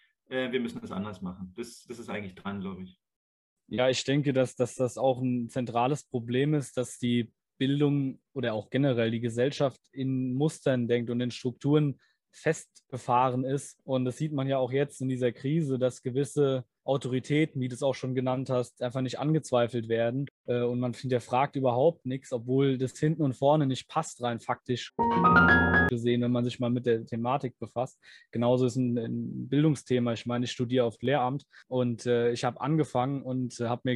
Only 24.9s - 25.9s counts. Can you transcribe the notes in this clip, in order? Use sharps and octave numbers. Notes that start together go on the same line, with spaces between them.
A#3 A#5
F3 C#6
D#6
F2 F6
F2 G#6
G#6